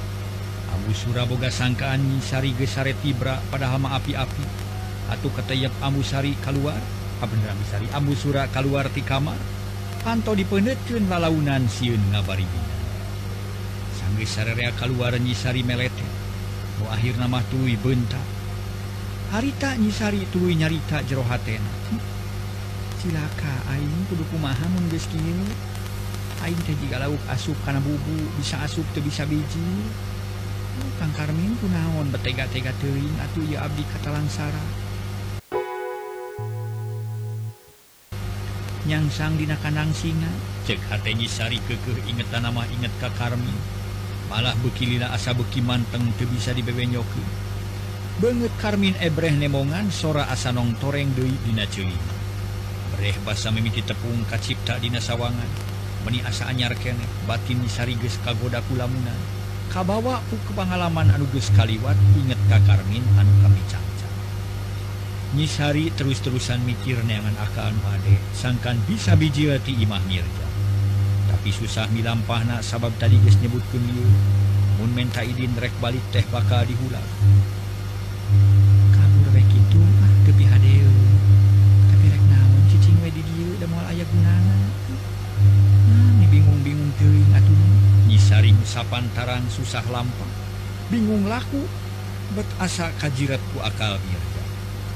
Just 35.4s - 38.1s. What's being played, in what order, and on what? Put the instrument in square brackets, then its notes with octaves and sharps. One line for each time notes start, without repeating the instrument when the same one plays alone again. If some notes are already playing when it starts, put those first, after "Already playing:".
[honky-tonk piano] F#4 G#4 B4
[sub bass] A2